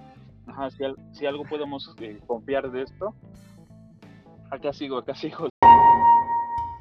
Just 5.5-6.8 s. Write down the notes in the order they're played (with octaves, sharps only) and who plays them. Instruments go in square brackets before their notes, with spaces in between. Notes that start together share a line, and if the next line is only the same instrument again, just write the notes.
[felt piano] A#5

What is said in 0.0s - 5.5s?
ajá, si, al- si algo podemos eh, confiar de esto, acá sigo, acá sigo.